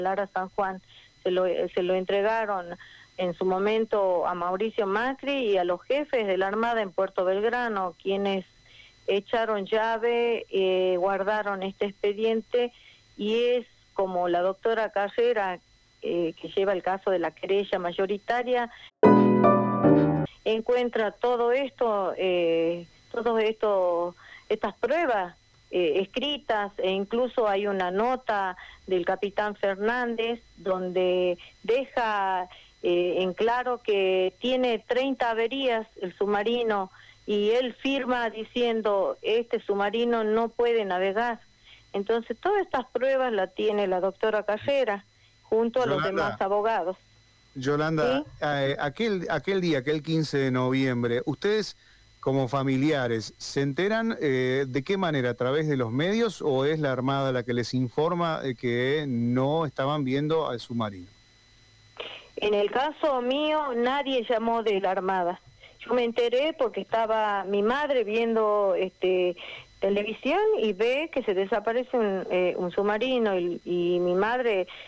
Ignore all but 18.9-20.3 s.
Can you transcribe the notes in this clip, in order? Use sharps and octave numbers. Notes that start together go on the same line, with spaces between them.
B2 G#3 B3 D4 B4 B5
D5 D6
D#2 D#3 A#3 D4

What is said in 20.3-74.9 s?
encuentra todo esto eh, todo esto estas pruebas eh, escritas e incluso hay una nota del capitán Fernández donde deja eh, en claro que tiene 30 averías el submarino y él firma diciendo este submarino no puede navegar. Entonces todas estas pruebas la tiene la doctora Carrera junto a los demás abogados. Yolanda, eh, aquel, aquel día, aquel 15 de noviembre, ustedes como familiares, ¿se enteran eh, de qué manera? ¿A través de los medios o es la Armada la que les informa de que no estaban viendo al submarino? En el caso mío, nadie llamó de la Armada. Yo me enteré porque estaba mi madre viendo este televisión y ve que se desaparece un, eh, submarino y, y mi madre